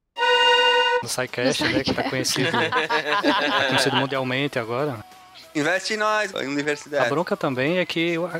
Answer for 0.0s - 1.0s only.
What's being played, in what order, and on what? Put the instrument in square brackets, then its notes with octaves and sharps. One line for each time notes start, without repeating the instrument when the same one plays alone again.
[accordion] B4 [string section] A#5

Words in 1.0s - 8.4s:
No SciCast, né, que está conhecido, tá conhecido mundialmente agora. Investe em nós, universidade. A bronca também é que